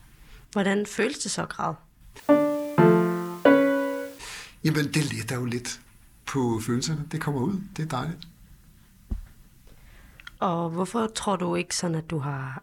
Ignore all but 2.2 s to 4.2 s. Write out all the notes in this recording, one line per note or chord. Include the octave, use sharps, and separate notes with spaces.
D4
F3 A3
C#4 B4